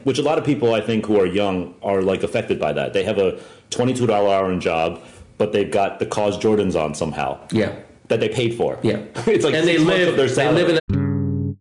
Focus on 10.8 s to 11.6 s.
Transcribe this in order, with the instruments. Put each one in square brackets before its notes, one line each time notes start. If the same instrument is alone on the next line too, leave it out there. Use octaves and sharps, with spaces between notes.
[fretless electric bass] G2 C#3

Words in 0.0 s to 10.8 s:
Which a lot of people I think who are young are like affected by that. They have a twenty-two dollar hour job, but they've got the cause Jordans on somehow. Yeah. That they paid for. Yeah, it's like and they live. their They live in.